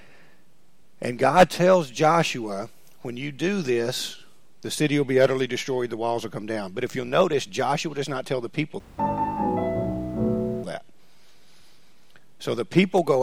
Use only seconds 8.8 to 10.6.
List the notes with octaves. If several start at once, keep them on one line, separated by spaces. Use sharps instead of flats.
G#1 A5
A5
G#2 F#3 B3 G#5
E5
B1
B2 F#3 A3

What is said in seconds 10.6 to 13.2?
that. So the people go